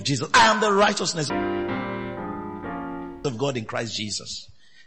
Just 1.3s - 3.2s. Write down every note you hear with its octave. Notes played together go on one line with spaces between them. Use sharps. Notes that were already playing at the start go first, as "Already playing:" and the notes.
Already playing: G2 G3 C4 F4 A#4
A#2 G3 C4
G2 F3 G#3
F3 A#3 C#4 F4 A#4